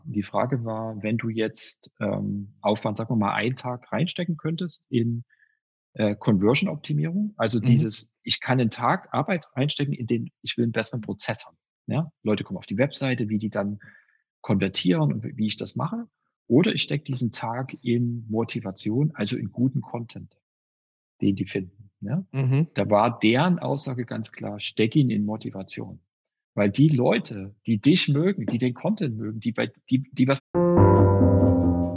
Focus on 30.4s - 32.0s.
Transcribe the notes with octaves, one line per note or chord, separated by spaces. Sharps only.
F3
G2
G2
F2
F2
F2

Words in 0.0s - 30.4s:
Die Frage war, wenn du jetzt ähm, Aufwand, sagen wir mal, einen Tag reinstecken könntest in äh, Conversion-Optimierung, also mhm. dieses, ich kann einen Tag Arbeit reinstecken, in den ich will einen besseren Prozess haben. Ja? Leute kommen auf die Webseite, wie die dann konvertieren und wie ich das mache. Oder ich stecke diesen Tag in Motivation, also in guten Content, den die finden. Ja? Mhm. Da war deren Aussage ganz klar, steck ihn in Motivation. Weil die Leute, die dich mögen, die den Content mögen, die, bei, die, die was